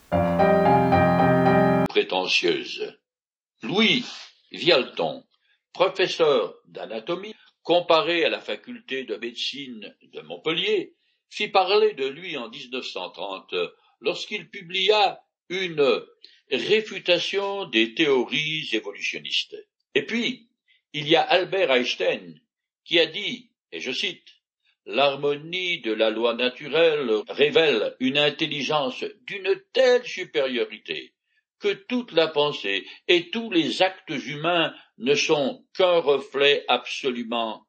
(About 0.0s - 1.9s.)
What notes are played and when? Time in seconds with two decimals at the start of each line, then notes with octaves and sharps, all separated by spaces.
0.12 F2 D5 F5
0.39 G3 D#5 G5
0.65 C3 F5 G#5
0.92 F2 D#5 G5
1.19 C3 D#5 G5
1.45 G3 D#5 G5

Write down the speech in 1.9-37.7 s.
prétentieuse. Louis Vialton, professeur d'anatomie, comparé à la faculté de médecine de Montpellier, fit parler de lui en 1930 lorsqu'il publia une réfutation des théories évolutionnistes. Et puis, il y a Albert Einstein qui a dit, et je cite, L'harmonie de la loi naturelle révèle une intelligence d'une telle supériorité que toute la pensée et tous les actes humains ne sont qu'un reflet absolument